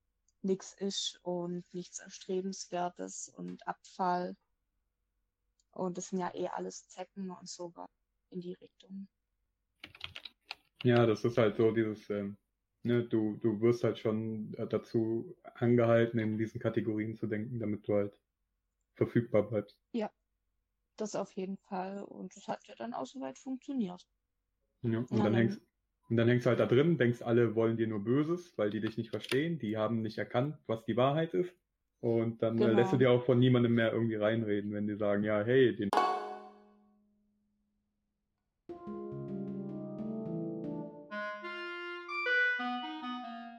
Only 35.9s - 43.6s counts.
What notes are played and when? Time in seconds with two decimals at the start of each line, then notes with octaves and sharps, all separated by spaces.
35.93 G#3 F#4
38.69 F4
38.87 G#3
39.12 C#3
39.28 G3
39.48 G3
39.69 D#4
39.99 A3
40.26 E3
40.64 D4
41.11 G#3
41.44 F4
42.09 D6
42.26 B4
42.59 B3
42.83 D#4
43.02 B3
43.24 A#3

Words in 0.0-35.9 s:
nichts ist und nichts Erstrebenswertes und Abfall. Und das sind ja eh alles Zecken und so was in die Richtung. Ja, das ist halt so dieses, ähm, ne, du, du wirst halt schon äh, dazu angehalten, in diesen Kategorien zu denken, damit du halt verfügbar bleibst. Das auf jeden Fall. Und das hat ja dann auch soweit funktioniert. Ja, und Na dann. hängst, und dann hängst du halt da drin, denkst, alle wollen dir nur Böses, weil die dich nicht verstehen, die haben nicht erkannt, was die Wahrheit ist. Und dann äh, Genau. lässt du dir auch von niemandem mehr irgendwie reinreden, wenn die sagen, ja, hey, den